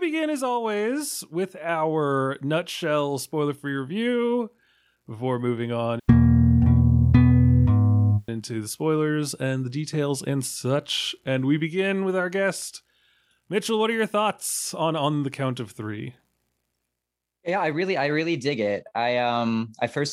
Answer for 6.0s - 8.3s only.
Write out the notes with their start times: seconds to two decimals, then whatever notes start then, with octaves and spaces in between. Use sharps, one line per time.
6.09 E2 B2 A#3
6.62 E2 B2
7.14 E2 B2 B3
7.67 G#2